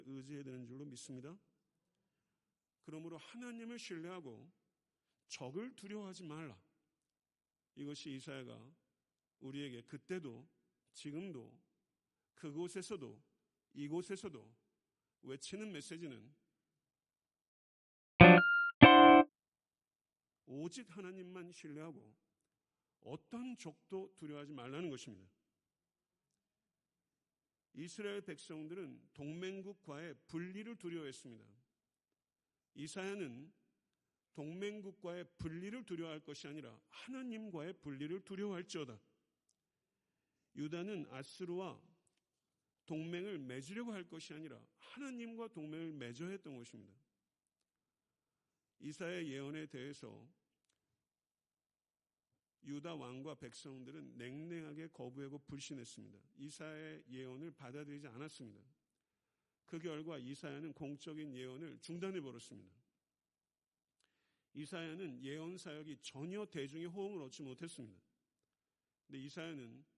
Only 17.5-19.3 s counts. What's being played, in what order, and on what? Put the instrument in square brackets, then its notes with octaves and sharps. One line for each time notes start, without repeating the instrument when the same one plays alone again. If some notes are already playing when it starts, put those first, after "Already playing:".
[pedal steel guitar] F3 F#3 D4
F6
D4 E4 C5 F#5 C6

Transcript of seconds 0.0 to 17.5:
의지해야 되는 줄로 믿습니다. 그러므로 하나님을 신뢰하고 적을 두려워하지 말라. 이것이 이사야가 우리에게 그때도 지금도 그곳에서도 이곳에서도 외치는 메시지는